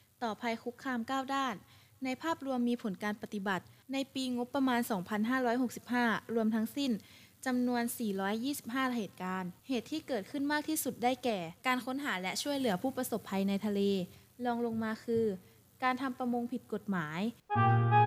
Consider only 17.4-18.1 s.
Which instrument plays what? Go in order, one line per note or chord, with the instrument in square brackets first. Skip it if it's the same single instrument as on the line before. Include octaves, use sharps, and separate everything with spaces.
[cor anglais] G#4
[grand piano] A#2 [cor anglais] G4
[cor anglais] G#4